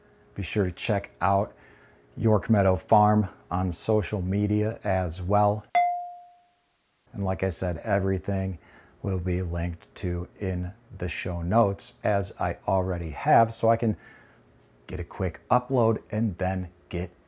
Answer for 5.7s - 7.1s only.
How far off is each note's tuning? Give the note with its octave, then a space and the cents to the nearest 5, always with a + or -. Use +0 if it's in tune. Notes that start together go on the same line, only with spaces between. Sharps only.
F5 +20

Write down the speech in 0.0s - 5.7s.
Be sure to check out York Meadow Farm on social media as well.